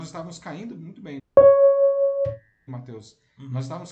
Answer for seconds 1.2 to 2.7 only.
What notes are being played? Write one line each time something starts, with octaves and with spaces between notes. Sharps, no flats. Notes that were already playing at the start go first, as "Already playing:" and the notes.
C#5